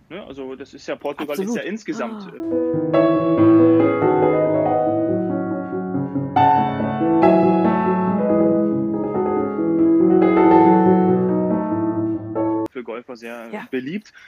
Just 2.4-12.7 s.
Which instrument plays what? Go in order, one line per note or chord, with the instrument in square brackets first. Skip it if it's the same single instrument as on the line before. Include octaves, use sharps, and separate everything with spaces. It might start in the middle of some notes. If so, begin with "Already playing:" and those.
Already playing: [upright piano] E4
B3
D#3
E3 C#5 E5
E3
A2
B3
C#4 G#4
D#3 F#4 A4
B3 G#4 B4
B4 D#5
D#4
C#5 E5
B3 D#5 F#5
A2
F#3
C#4
C#4
F#3
C#3
C#3
C#3 F#5 A5
A3
A3
E3
F#3 E5 G#5
F#3
A3
F#3
G#3
B4 D#5
E3 G#4
G#4 B4
G#3
C#3
D#4 G#4
G#4
G#3 F#4 A4
G#4
C#4
E3
E4
F#3
F#4
E4 G#4
F#4 A4
E3
F#4 A4
F#3
F#3
B2
D#4
A3
A2
A2
A2
E4 A4 C#5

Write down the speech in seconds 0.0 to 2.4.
Ne? Also das ist ja, Portugal Absolut. ist ja insgesamt ah.